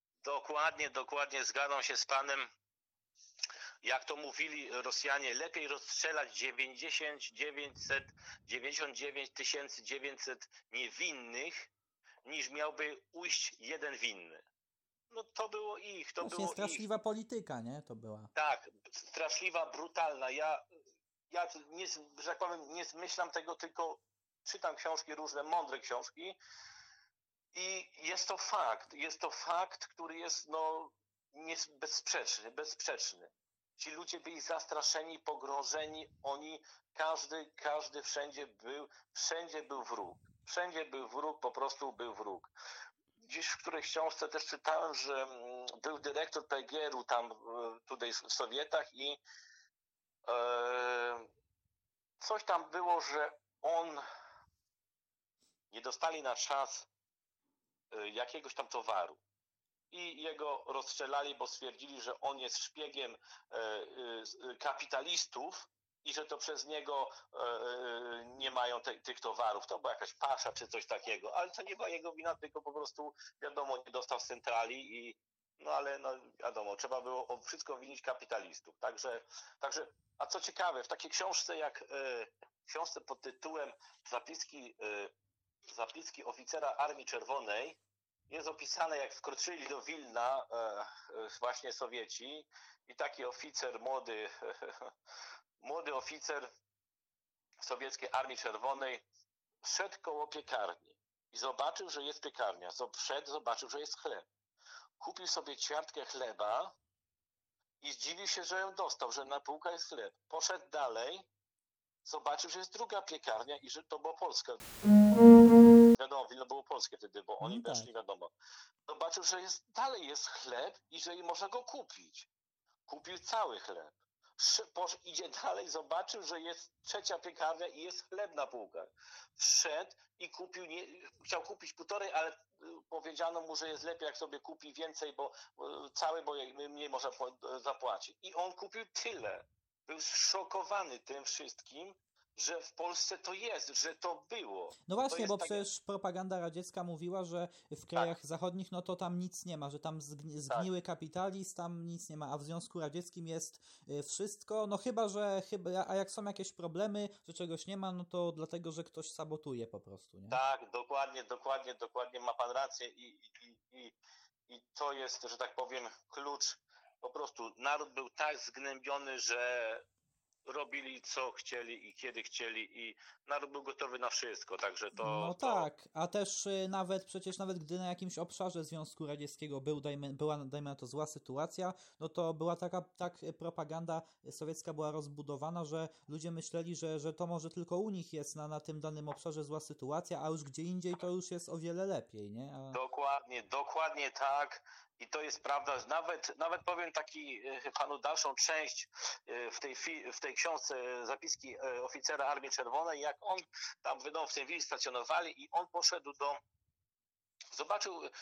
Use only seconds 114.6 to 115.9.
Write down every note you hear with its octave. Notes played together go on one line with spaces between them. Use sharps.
G#3
A#3
A#3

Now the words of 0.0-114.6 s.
Dokładnie, dokładnie zgadzam się z panem. Jak to mówili Rosjanie, lepiej rozstrzelać 90 900, 99 900 niewinnych, niż miałby ujść jeden winny. No to było ich, to Właśnie było ich. straszliwa polityka, nie? To była. Tak, straszliwa, brutalna. Ja, ja nie, że tak powiem, nie zmyślam tego, tylko czytam książki różne, mądre książki i jest to fakt. Jest to fakt, który jest no, nie, bezsprzeczny, bezsprzeczny. Ci ludzie byli zastraszeni, pogrążeni, oni, każdy, każdy wszędzie był, wszędzie był wróg. Wszędzie był wróg, po prostu był wróg gdzieś w którejś książce też czytałem, że mm, był dyrektor PGR-u tam tutaj w Sowietach i e, coś tam było, że on nie dostali na czas e, jakiegoś tam towaru. I jego rozstrzelali, bo stwierdzili, że on jest szpiegiem kapitalistów i że to przez niego e, nie mają te, tych towarów. To była jakaś pasza czy coś takiego, ale to nie była jego wina, tylko po prostu wiadomo, nie dostał z centrali i no ale no wiadomo, trzeba było wszystko winić kapitalistów. Także, także a co ciekawe, w takiej książce jak e, książce pod tytułem Zapiski, e, zapiski oficera Armii Czerwonej jest opisane, jak wkroczyli do Wilna e, e, właśnie Sowieci i taki oficer młody młody oficer sowieckiej Armii Czerwonej szedł koło piekarni i zobaczył, że jest piekarnia. Wszedł, zobaczył, że jest chleb. Kupił sobie ćwiartkę chleba i zdziwił się, że ją dostał, że na półka jest chleb. Poszedł dalej, zobaczył, że jest druga piekarnia i że to było Polska.